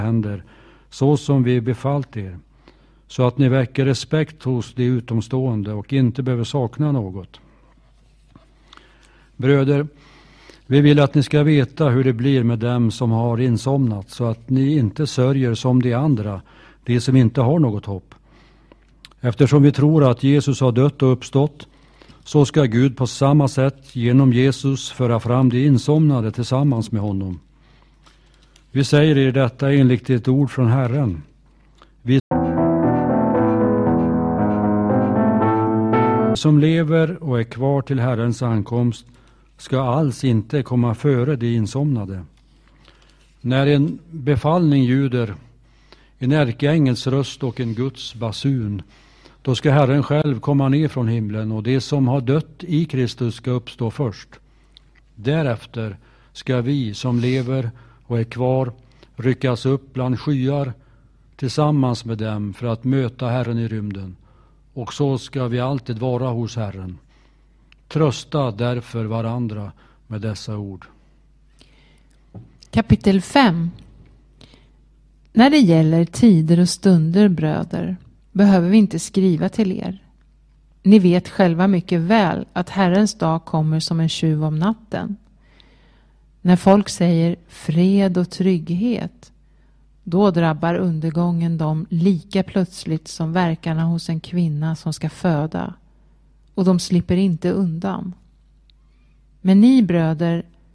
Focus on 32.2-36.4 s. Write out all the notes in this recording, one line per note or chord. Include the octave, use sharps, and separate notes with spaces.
E2 C4
E2 E4
B2 D4
A3 C4
A2 B3
G#3 B3
E2
G#3
G#2
G#2
B2 C4
A3
A2 A4
A2
B2 A4
A3